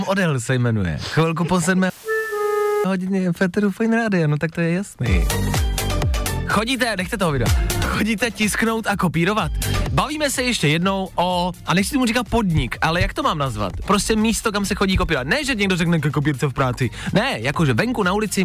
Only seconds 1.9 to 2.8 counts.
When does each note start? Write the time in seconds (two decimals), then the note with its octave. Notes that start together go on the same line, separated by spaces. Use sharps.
2.06 A4
2.30 G#4